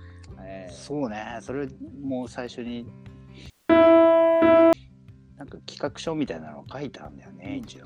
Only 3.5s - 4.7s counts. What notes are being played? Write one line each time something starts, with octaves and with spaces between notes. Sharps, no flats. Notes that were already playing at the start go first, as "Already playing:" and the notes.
E4
E4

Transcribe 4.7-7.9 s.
なんか企画書みたいなの書いてあるんだよね、一応。